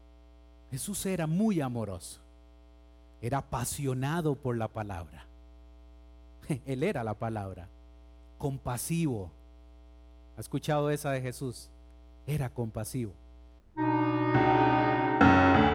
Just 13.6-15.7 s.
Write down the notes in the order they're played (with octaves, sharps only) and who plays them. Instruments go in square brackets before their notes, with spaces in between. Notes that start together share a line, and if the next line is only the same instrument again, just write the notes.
[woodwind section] B2 D4 D#4
[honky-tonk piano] C#2
C#2 F#2
D2